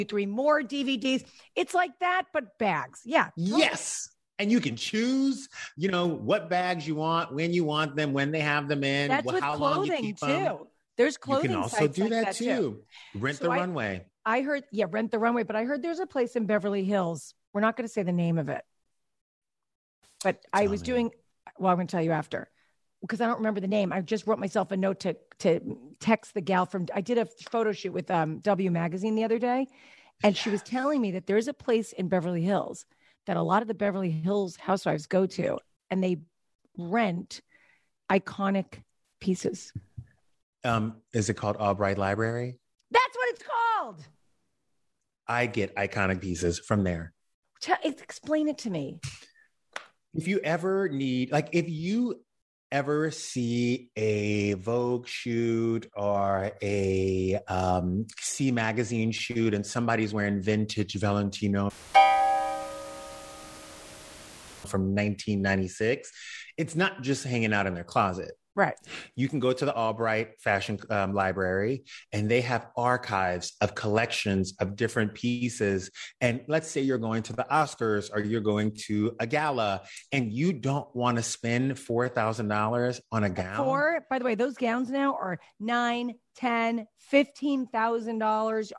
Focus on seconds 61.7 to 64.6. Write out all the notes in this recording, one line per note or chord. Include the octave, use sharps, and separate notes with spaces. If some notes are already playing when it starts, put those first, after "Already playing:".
D#4 C#5 G5 B5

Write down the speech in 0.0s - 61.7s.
three more dvds it's like that but bags yeah totally. Yes. And you can choose, you know, what bags you want, when you want them, when they have them in, that's with how long you clothing keep too them. there's clothing. You can also do like that, too. Rent So the I- runway. I heard, yeah, rent the runway, but I heard there's a place in Beverly Hills. We're not going to say the name of it, but I was me. doing. Well, I'm going to tell you after because I don't remember the name. I just wrote myself a note to to text the gal from. I did a photo shoot with um, W Magazine the other day, and she was telling me that there's a place in Beverly Hills that a lot of the Beverly Hills housewives go to, and they rent iconic pieces? Um, is it called Albright Library? That's what it's called. I get iconic pieces from there. Tell, explain it to me. If you ever need, like, if you ever see a Vogue shoot or a um, C magazine shoot and somebody's wearing vintage Valentino